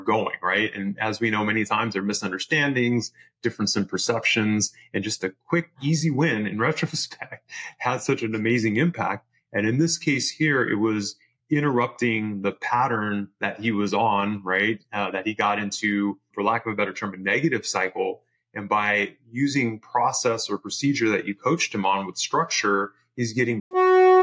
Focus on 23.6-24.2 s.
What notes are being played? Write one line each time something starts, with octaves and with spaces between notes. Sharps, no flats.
F#4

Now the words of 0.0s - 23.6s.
going, right? And as we know, many times there are misunderstandings, difference in perceptions, and just a quick, easy win in retrospect has such an amazing impact. And in this case here, it was, interrupting the pattern that he was on, right? Uh, that he got into, for lack of a better term, a negative cycle. And by using process or procedure that you coached him on with structure, he's getting